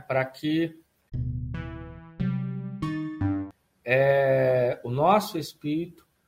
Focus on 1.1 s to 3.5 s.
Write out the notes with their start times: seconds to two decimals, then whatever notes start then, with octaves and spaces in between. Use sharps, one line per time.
1.13 D1 B2
1.54 E3
2.20 C3 F#3 G3
2.82 D#3 D#4 C#6 A6
3.21 G2 D4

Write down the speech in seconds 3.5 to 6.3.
é, o nosso espírito